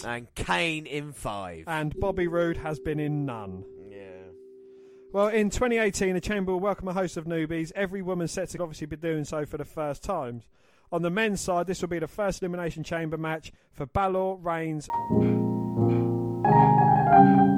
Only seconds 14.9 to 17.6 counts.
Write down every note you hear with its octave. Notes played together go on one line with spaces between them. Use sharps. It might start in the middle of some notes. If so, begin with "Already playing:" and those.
Already playing: A#5
A#2 F3 G#3 C4
A#2 F3 C4
C3 D#3 G#3 G#5
A#5
G#5
G#5
G5
G#5
F5
C#3 G3 C4 G5
G5